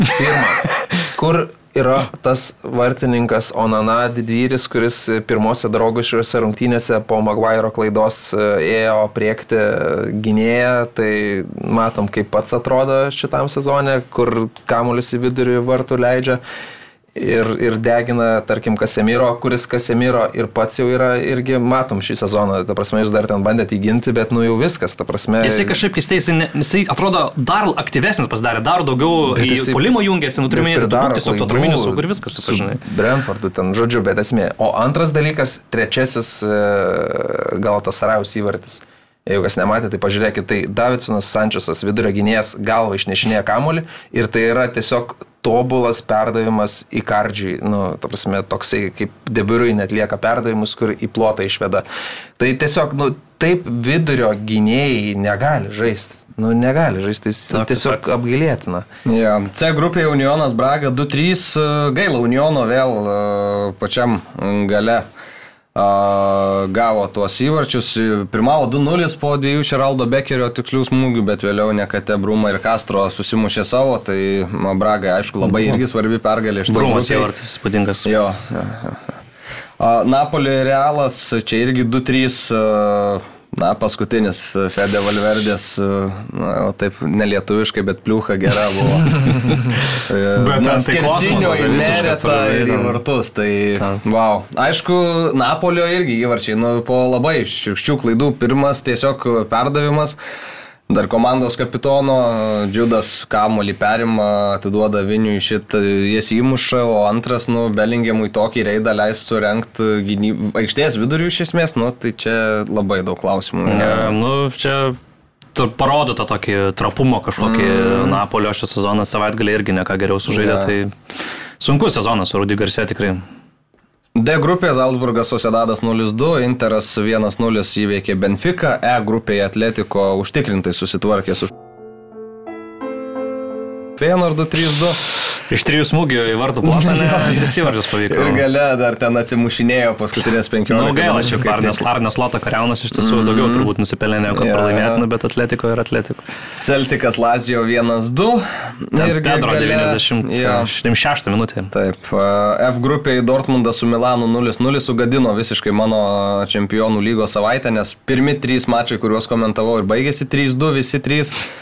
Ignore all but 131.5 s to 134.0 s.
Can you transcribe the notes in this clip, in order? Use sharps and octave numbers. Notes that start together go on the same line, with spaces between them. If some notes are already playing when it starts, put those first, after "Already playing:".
Already playing: B2 A3 F4 F5
A3
A3
A3 E4 E5
A3 C4 C5
A3 C4 C5
A3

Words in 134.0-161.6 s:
Feyenoordu 3-2. Iš trijų smūgių į vartų plotą tris įvarčius pavyko. Ir gale dar ten atsimušinėjo paskutinės 15. Na, nu, gaila, šiaip Arnes, Arnes Loto kariaunas iš tiesų mm, daugiau turbūt nusipelnė negu kad ja, pralaimėtų, bet Atletiko ir Atletiko. Celticas Lazio 1-2. Ir Pedro gale, 90, ja. 6 minutė. Taip, F grupėje Dortmundas su Milanu 0-0 sugadino visiškai mano čempionų lygos savaitę, nes pirmi trys mačai, kuriuos komentavau ir baigėsi 3-2, visi trys.